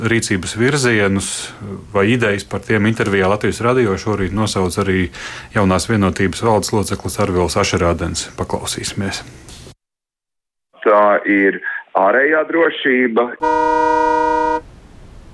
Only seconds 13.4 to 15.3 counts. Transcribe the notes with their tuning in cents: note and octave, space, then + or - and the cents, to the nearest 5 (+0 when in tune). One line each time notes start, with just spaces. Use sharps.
D#4 +0 B4 -40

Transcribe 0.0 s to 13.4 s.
rīcības virzienus vai idejas par tiem intervijā Latvijas radio šorīt nosauc arī jaunās vienotības valdes loceklis Arvils Ašerādens. Paklausīsimies! Tā ir ārējā drošība,